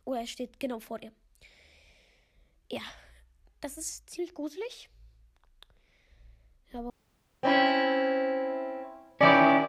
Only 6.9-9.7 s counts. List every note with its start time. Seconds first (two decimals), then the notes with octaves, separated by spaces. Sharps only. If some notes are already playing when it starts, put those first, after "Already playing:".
7.43 C4 C#4 E4
9.21 D#3 F#3 C#4 E4 G4 D5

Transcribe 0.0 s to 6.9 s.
oder er steht genau vor dir. Ja, das ist ziemlich gruselig. Aber